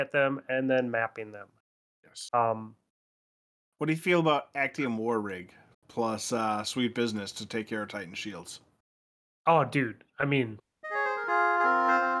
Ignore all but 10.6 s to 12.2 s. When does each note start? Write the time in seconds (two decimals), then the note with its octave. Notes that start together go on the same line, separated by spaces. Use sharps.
10.84 D#5
10.91 G#4 C#5
11.05 C5
11.17 A#4
11.27 F4 G#4
11.59 G#4
11.64 C4 A#4
11.88 C5
12.01 C4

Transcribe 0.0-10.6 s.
at them and then mapping them. Yes. Um, What do you feel about Actium War Rig plus uh, Sweet Business to take care of Titan shields? oh, dude, I mean,